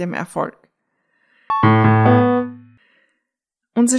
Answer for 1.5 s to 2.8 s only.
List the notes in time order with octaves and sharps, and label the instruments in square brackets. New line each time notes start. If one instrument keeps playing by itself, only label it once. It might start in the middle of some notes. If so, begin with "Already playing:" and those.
Already playing: [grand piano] A5 C#6
A2
A2
B3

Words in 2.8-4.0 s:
Unser